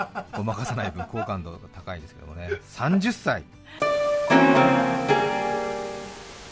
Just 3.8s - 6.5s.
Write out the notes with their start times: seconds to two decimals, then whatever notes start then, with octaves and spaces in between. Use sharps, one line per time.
3.82 D5
4.30 E3 A#3 C4 C#4 F#4 C#5
4.55 C#3 F3 A#3 C4
5.08 G3 A#3 G#4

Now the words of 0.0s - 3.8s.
ごまかさない分好感度が高いですけどもね。30歳。